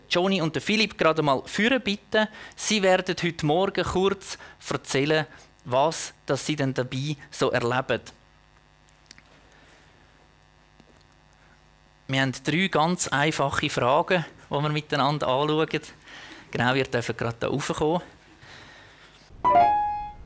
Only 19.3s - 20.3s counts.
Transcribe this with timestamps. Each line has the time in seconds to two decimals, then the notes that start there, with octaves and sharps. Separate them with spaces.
19.45 B5
19.50 D5
19.55 F5
19.60 G#5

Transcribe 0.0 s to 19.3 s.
Johnny und Philipp gerade mal führen bitten. Sie werden heute Morgen kurz erzählen, was dass sie denn dabei so erleben. Wir haben drei ganz einfache Fragen, die wir miteinander anschauen. Genau, ihr dürft gerade hier raufkommen.